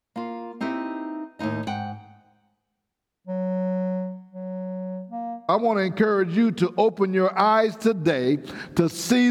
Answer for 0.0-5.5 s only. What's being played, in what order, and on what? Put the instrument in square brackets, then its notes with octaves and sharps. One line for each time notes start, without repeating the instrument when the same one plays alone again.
[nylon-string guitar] A#3 F4
C4 D#4 E4 G4 B4
D#2 A2 E3 D#4 D#5
G#2 F#5 G5
[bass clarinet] F#3
F#3
A#3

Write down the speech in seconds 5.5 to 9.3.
I want to encourage you to open your eyes today to see